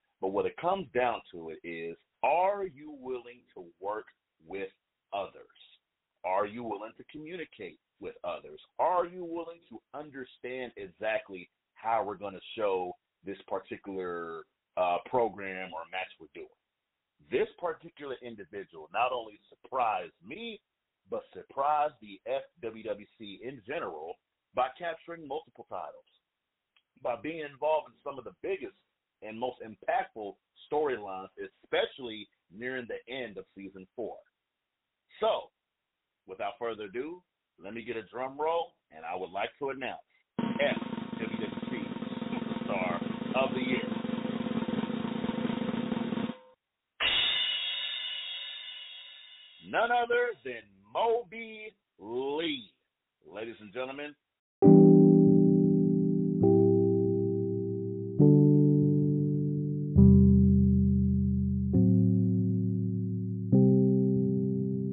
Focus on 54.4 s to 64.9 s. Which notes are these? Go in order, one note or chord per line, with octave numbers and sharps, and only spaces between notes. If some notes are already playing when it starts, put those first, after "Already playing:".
E3 G3 B3 D4 G4
A2 F#3 C4 E4 G4
D3 G3 D4 F#4 A4
E2 C3 G3
A2 F#3 C4 F#4
C3 G3 C4 G4